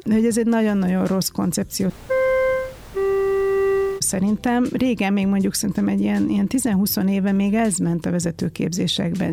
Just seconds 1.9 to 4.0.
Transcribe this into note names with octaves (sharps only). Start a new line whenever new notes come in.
C5
G4